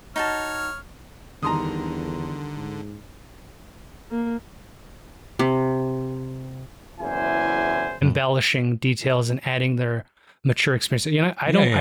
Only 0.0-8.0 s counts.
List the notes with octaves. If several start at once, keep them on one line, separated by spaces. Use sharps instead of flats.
D#4 F#4 C#5 A5 F6
E2 D3 D#3 G3 A#5 C6 D#6
G#2
A#3
C3
F#1 E2 E4 C5 G#5